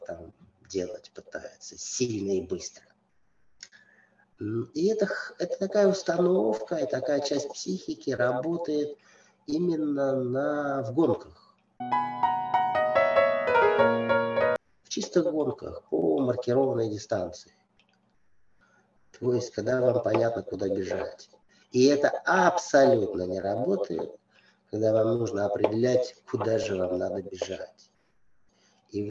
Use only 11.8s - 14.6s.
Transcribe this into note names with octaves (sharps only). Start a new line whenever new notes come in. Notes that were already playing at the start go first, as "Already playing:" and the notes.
Already playing: B2 F#5
G#5 B5
F#5 A#5
F#5 A#5
D#5 F#5
C#5 E5
C#5 E5
B4
A#4
G#4 B4
A#2 A#4 C#5
A#4 C#5
C#5
B4 D#5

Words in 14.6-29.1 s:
в чистых гонках по маркированной дистанции. То есть, когда вам понятно, куда бежать. И это абсолютно не работает, когда вам нужно определять, куда же вам надо бежать. И